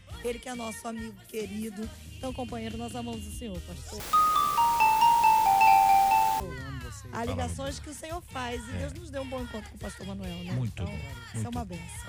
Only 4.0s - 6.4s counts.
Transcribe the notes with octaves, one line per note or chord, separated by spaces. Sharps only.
D#6
D6
A#5
A5
A#5
A5
G5
A5
G5
G5
A5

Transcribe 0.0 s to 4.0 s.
Ele que é nosso amigo querido. Então, companheiro, nós amamos o Senhor, pastor.